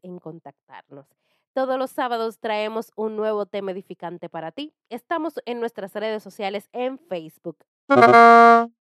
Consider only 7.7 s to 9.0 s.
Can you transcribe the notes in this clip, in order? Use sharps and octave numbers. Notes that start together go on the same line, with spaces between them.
C#4
B2
A#3
B2
A#3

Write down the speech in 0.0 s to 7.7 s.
en contactarnos. Todos los sábados traemos un nuevo tema edificante para ti. Estamos en nuestras redes sociales en Facebook